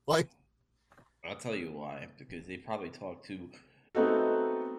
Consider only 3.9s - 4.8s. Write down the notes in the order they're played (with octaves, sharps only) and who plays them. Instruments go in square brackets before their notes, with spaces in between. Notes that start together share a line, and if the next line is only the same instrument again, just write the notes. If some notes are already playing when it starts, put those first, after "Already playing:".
[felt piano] A3 B3 C4 D#4 F#4 A4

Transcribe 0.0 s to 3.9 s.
Like I'll tell you why. Because they probably talked to